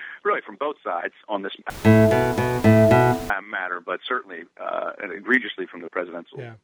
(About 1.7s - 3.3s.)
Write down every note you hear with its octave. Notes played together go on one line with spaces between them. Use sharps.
A2
B2
B2
A2
B2